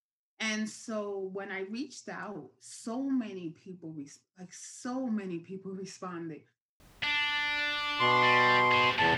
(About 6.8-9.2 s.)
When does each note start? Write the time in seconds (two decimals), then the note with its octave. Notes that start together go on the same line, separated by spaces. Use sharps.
7.04 D4
8.00 B2 C6
8.23 G3
8.72 G#4 C5
8.99 E2 A2 C3 A5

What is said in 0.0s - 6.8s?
And so when I reached out, so many people, res- like so many people responded